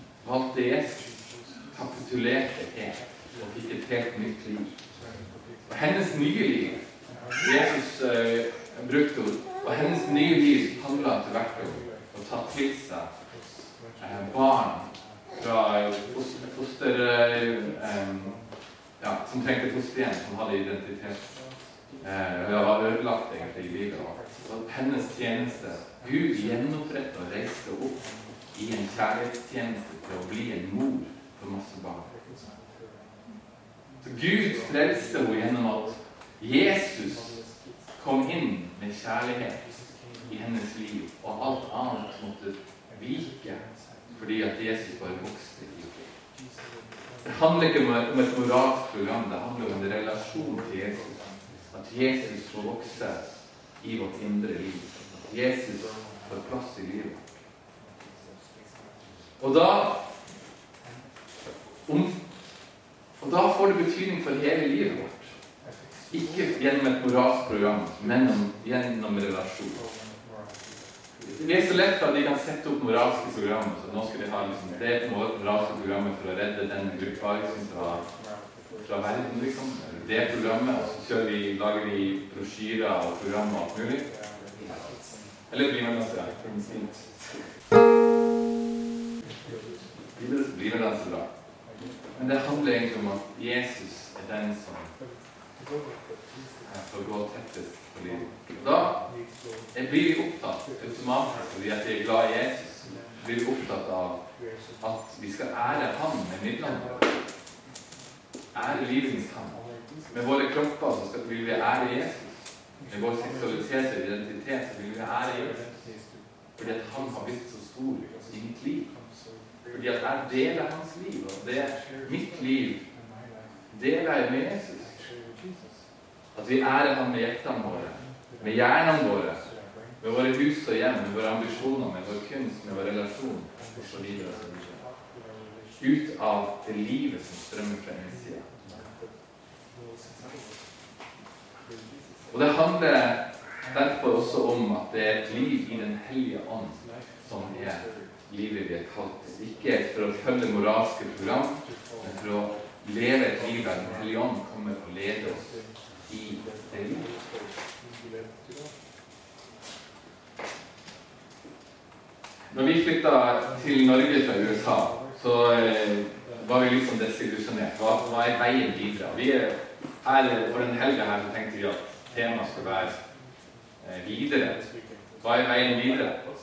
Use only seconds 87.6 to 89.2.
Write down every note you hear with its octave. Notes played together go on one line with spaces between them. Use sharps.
A#3 G#4 A#4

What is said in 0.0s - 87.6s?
valgte Jesus, kapitulerte helt og fikk et helt nytt liv. Og hennes nye liv Jesus uh, brukte ord, og hennes nye liv handla til hvert år å ta til seg uh, barn fra foster, foster eh, ja, som trengte fosterhjem, som hadde identitet. Eh, hun var ødelagt egentlig i livet. Og hennes tjeneste Gud gjenoppretta og reiste opp i en kjærlighetstjeneste til å bli en mor for masse barn. Gud frelste henne gjennom at Jesus kom inn med kjærlighet i hennes liv, og alt annet måtte vike fordi at Jesus bare vokste i henne. Det handler ikke om et moralsk program, det handler om en relasjon til Jesus. At Jesus får vokse i vårt indre liv. At Jesus får plass i livet. Og da om, Og da får betydning for hele livet vårt. Ikke gjennom et moralsk program, men gjennom relasjon. Det er så lett at de kan sette opp moralske programmer. så nå skal de ha liksom, Det et moralske programmet for å redde den gruppa liksom, fra, fra, verden. liksom. Det programmet, og så vi, lager vi brosjyrer og programmer og alt mulig. Eller blir man ganske